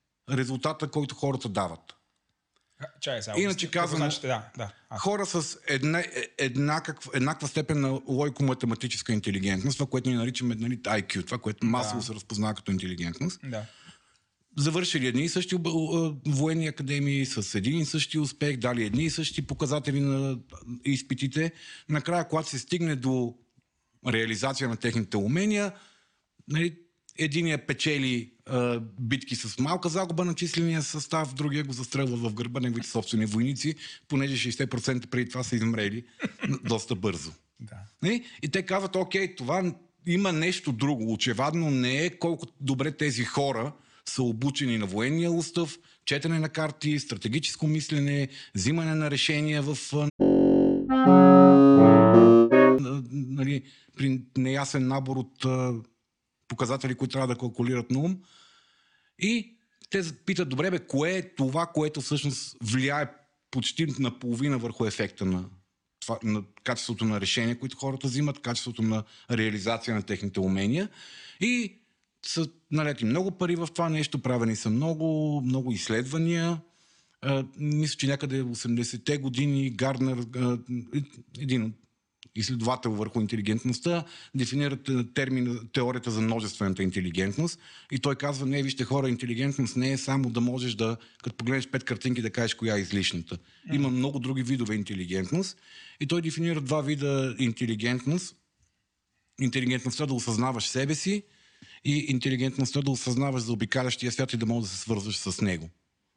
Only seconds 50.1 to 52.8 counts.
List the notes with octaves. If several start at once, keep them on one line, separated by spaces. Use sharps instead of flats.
F#1
C4
C#3 F#3
A2 F#3
A#2
C3 D#4 F#4 C#5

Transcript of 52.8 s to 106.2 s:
нали, при неясен набор от показатели, които трябва да калкулират на ум. И те питат, добре бе, кое е това, което всъщност влияе почти наполовина върху ефекта на, това, на качеството на решения, които хората взимат, качеството на реализация на техните умения. И са налети много пари в това нещо, правени са много, много изследвания. А, мисля, че някъде в 80-те години Гарднер, а, един от изследовател върху интелигентността, дефинира термин, теорията за множествената интелигентност и той казва, не, вижте хора, интелигентност не е само да можеш да, като погледнеш пет картинки, да кажеш коя е излишната. Има много други видове интелигентност и той дефинира два вида интелигентност. Интелигентността да осъзнаваш себе си и интелигентността да осъзнаваш за обикалящия свят и да можеш да се свързваш с него.